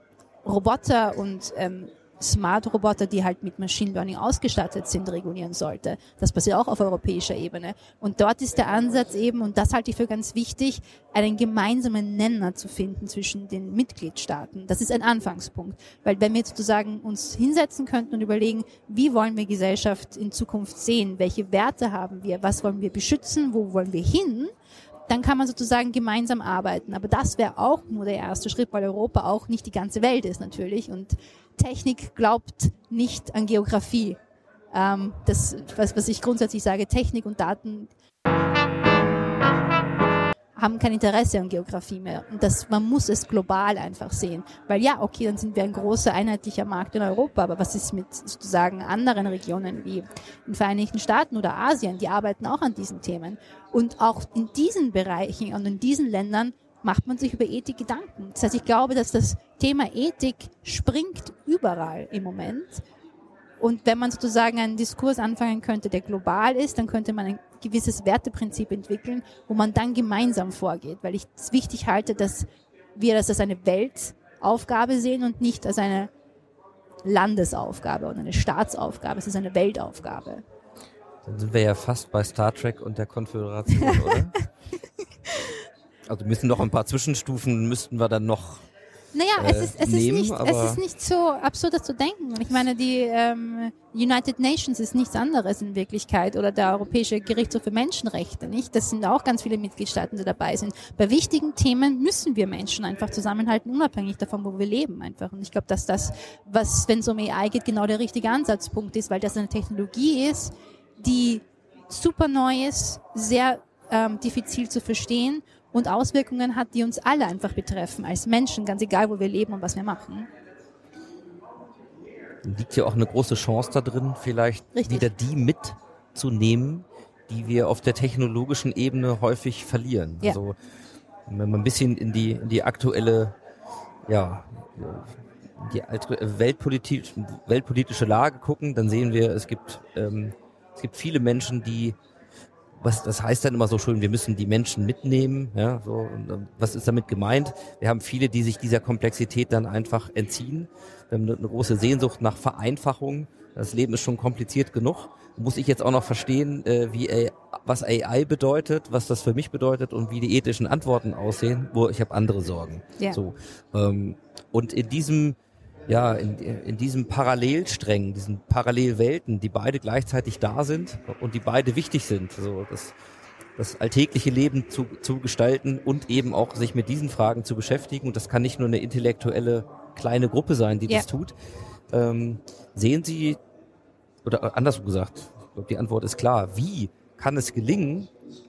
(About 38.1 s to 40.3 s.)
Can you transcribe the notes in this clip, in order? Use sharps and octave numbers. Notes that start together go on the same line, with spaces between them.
F#1 F#2 E3
D4
A1 G#2 E3 G#3 D4
F#1 F#2 E3 C#4
E4
F#2 E3 G#3 D4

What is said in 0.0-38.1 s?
Roboter und ähm, Smart-Roboter, die halt mit Machine Learning ausgestattet sind, regulieren sollte. Das passiert auch auf europäischer Ebene. Und dort ist der Ansatz eben, und das halte ich für ganz wichtig, einen gemeinsamen Nenner zu finden zwischen den Mitgliedstaaten. Das ist ein Anfangspunkt. Weil wenn wir sozusagen uns hinsetzen könnten und überlegen, wie wollen wir Gesellschaft in Zukunft sehen, welche Werte haben wir, was wollen wir beschützen, wo wollen wir hin, dann kann man sozusagen gemeinsam arbeiten. Aber das wäre auch nur der erste Schritt, weil Europa auch nicht die ganze Welt ist natürlich. Und Technik glaubt nicht an Geografie. Ähm, das, was, was ich grundsätzlich sage, Technik und Daten